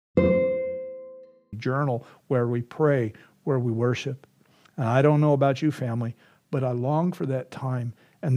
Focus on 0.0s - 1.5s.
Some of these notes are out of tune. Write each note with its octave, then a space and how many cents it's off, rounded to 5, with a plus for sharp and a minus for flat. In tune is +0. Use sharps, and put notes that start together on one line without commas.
C5 -10